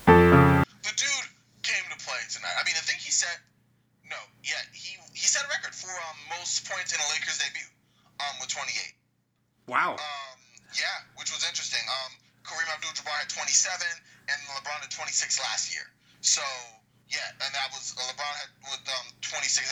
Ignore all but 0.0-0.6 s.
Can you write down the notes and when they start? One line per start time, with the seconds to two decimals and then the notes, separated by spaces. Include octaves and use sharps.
0.07 F2 A4
0.32 C#3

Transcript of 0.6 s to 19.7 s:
the dude came to play tonight. I mean, I think he set no, yeah, he he set a record for um, most points in a Lakers debut, um, with 28. Wow. Um, yeah, which was interesting. Um, Kareem Abdul-Jabbar had 27, and LeBron had 26 last year. So yeah, and that was LeBron had with um 26.